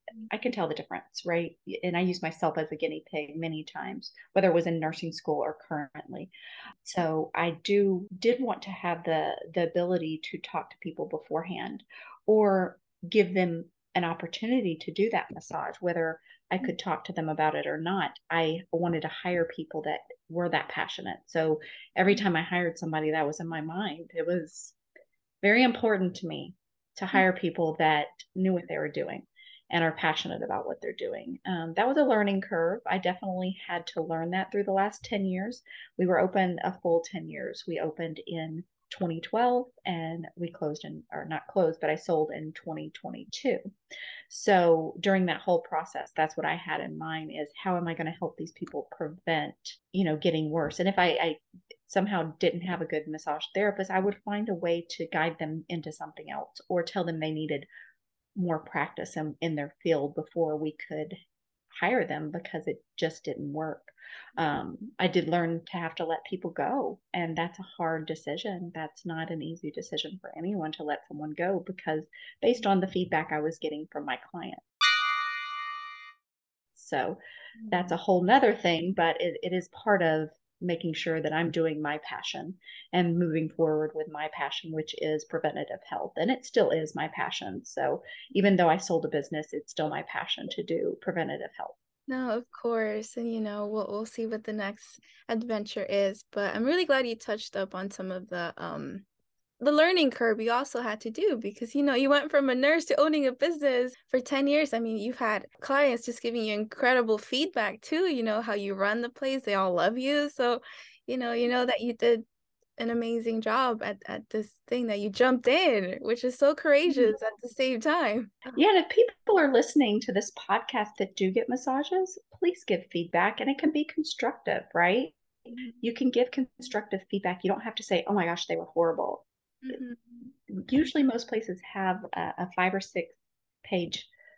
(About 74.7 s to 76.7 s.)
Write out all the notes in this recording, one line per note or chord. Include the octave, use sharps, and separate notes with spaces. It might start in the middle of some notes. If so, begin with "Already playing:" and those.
D6 D#6 F#6 A#6 C7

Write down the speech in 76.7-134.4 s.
So that's a whole nother thing, but it, it is part of making sure that I'm doing my passion and moving forward with my passion, which is preventative health. And it still is my passion. So even though I sold a business, it's still my passion to do preventative health. No, of course. And you know, we'll we'll see what the next adventure is. But I'm really glad you touched up on some of the um the learning curve you also had to do because you know you went from a nurse to owning a business for 10 years i mean you've had clients just giving you incredible feedback too you know how you run the place they all love you so you know you know that you did an amazing job at, at this thing that you jumped in, which is so courageous mm-hmm. at the same time. Yeah, and if people are listening to this podcast that do get massages, please give feedback and it can be constructive, right? Mm-hmm. You can give constructive feedback. You don't have to say, oh my gosh, they were horrible. Mm-hmm. usually most places have a, a five or six page